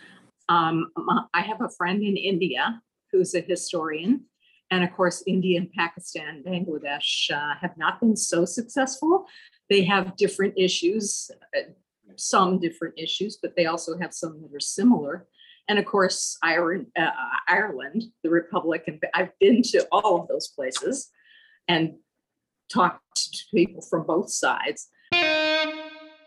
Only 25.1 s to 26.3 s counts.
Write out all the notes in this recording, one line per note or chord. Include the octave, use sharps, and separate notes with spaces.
F4
D#4